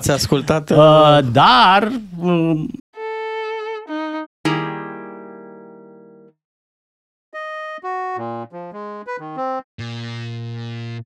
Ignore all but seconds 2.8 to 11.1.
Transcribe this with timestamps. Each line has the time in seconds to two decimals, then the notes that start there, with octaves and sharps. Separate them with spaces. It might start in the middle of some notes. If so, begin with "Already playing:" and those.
2.97 A4
3.88 D#4
4.45 D#3 G3 A#3 E4 G#4 A#5
7.34 D#5
7.83 F#4
8.17 A#2
8.52 F3
8.73 G#3
9.07 B4
9.20 D#3
9.36 C4
9.79 A#2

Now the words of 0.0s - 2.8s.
Ați ascultat? Uh, dar, uh,